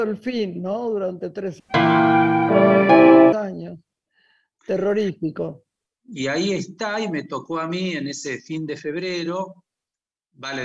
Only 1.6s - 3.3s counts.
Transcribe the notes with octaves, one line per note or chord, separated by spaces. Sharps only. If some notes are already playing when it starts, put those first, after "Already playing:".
A#2 E3 A#3 G5
C#3 G3 A3 D5
C3 E4 G#5